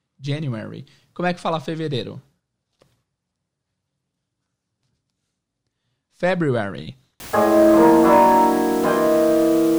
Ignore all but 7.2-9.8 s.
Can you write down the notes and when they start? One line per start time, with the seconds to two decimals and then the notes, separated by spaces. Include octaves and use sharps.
7.33 A2 G#3 D#5 G#5
7.73 F3 A#3
8.03 F#3 D4 E4
8.83 E3 F4 D#5 G5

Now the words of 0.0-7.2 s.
January. Como é que fala fevereiro? February.